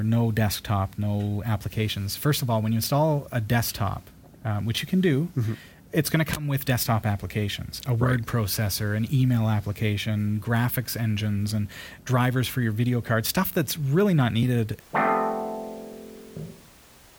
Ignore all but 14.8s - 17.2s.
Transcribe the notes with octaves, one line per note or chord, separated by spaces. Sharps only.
F3 G3 A3 B3 C4 D4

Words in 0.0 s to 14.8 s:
no desktop, no applications. First of all, when you install a desktop, um, which you can do, it's going to come with desktop applications, a word processor, an email application, graphics engines, and drivers for your video card. Stuff that's really not needed